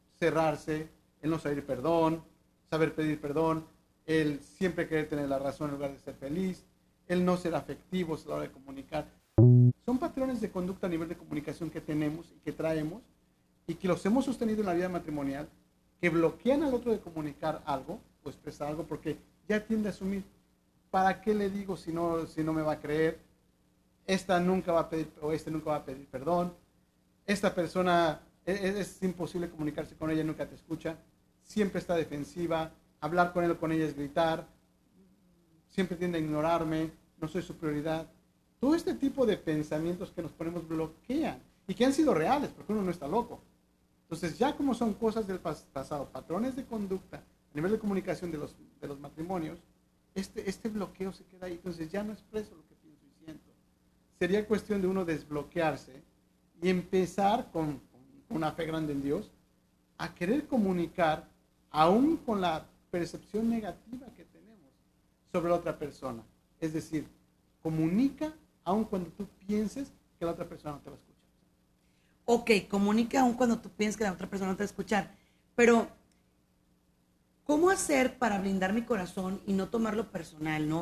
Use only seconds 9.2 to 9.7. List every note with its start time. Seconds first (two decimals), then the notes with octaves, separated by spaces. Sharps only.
9.38 A2
9.43 B2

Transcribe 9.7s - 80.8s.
Son patrones de conducta a nivel de comunicación que tenemos y que traemos y que los hemos sostenido en la vida matrimonial, que bloquean al otro de comunicar algo o expresar algo porque ya tiende a asumir, ¿para qué le digo si no, si no me va a creer? Esta nunca va a pedir, o este nunca va a pedir perdón. Esta persona, es, e, es imposible comunicarse con ella, nunca te escucha. Siempre está defensiva. Hablar con él o con ella es gritar. Siempre tiende a ignorarme. No soy su prioridad. Todo este tipo de pensamientos que nos ponemos bloquean y que han sido reales, porque uno no está loco. Entonces, ya como son cosas del pasado, patrones de conducta a nivel de comunicación de los, de los matrimonios, este, este bloqueo se queda ahí. Entonces ya no expreso lo que pienso y siento. Sería cuestión de uno desbloquearse y empezar con, con una fe grande en Dios a querer comunicar aún con la percepción negativa que tenemos sobre la otra persona. Es decir, comunica aún cuando tú pienses que la otra persona no te va a escuchar. Ok, comunica aún cuando tú pienses que la otra persona no te va a escuchar. Pero ¿cómo hacer para blindar mi corazón y no tomarlo personal, no?